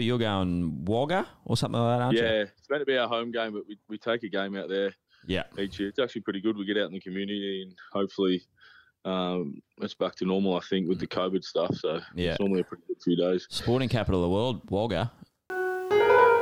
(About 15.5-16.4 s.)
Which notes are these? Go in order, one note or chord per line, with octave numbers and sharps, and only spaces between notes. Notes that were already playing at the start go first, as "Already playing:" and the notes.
Already playing: F#4
G#4
A#4
B4
A#4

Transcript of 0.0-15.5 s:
You're going Wagga or something like that, aren't yeah, you? Yeah, it's meant to be our home game, but we, we take a game out there Yeah. each year. It's actually pretty good. We get out in the community and hopefully um, it's back to normal. I think with the COVID stuff, so Yeah. it's normally a pretty good few days. Sporting capital of the world, Wagga.